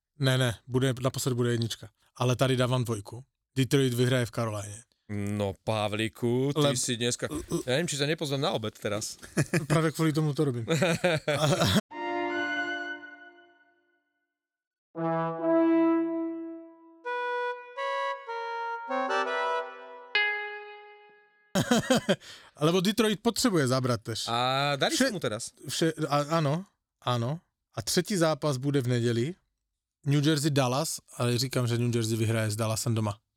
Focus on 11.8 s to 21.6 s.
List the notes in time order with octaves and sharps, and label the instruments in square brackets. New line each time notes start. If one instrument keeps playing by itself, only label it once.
[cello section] D4 F4 F5 [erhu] A#5
[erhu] F#6
[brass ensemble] E3
E4
[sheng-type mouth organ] B4
C#5 B5
A#4
C4 C#5
G4 A#4 D5 A5 E6 F#6
B4 E5 B5
[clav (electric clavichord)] G#4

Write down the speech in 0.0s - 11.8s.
Ne, ne, bude, naposled bude jednička. Ale tady dávam dvojku. Detroit vyhraje v Caroline. No, Pavliku, ty Le... si dneska... Ja neviem, či sa nepozvem na obed teraz. Práve kvôli tomu to robím.